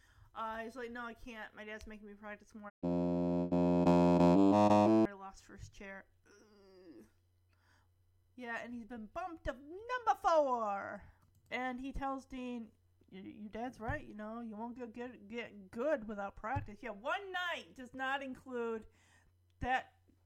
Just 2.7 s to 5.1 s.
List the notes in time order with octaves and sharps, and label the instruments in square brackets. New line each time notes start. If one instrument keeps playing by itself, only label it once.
[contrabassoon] F2
F2
F2
F2
G2
G#2
G#2
A2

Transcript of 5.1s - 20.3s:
I lost first chair. Ugh. Yeah, and he's been bumped to number four. And he tells Dean, your, your dad's right. You know, you won't get, get get good without practice. Yeah, one night does not include. That